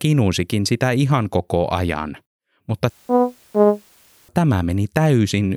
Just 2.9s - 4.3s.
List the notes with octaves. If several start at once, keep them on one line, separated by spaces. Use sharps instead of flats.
B3
G#3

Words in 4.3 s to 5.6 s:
tämä meni täysin